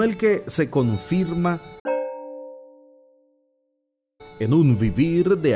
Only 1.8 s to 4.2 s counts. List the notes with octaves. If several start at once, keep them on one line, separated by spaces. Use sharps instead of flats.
D4 C5 D5 G5 A#5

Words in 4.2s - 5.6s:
en un vivir de